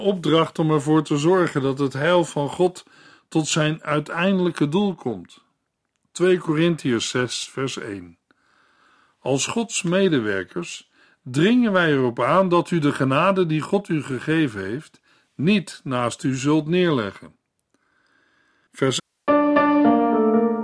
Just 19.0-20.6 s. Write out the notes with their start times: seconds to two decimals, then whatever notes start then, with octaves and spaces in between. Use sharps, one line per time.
19.28 D4 D5
19.56 D4 D5
19.84 A#3 A#4
20.12 A3 A4
20.34 A#3 A#4